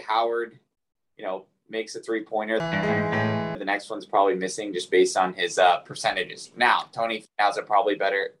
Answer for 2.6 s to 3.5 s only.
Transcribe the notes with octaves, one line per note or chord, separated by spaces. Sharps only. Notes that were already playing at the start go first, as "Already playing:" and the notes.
Already playing: E3
G2
G#3
A2
G#2
A2 E3